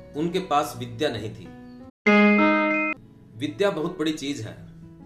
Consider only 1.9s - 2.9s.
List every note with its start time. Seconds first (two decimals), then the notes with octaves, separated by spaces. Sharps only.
2.07 G#3 C7 D#7
2.38 D#4 E6
2.71 C7 D#7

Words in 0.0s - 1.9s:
उनके पास विद्या नहीं थी।